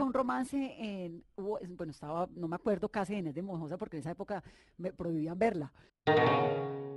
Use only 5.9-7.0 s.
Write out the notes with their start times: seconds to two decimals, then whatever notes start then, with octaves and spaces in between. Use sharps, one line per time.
6.07 D#3
6.17 B2
6.26 C#3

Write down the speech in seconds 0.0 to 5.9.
fue un romance en, hubo- bueno, estaba, no me acuerdo casi de Inés de Mojosa porque en esa época me prohibían verla.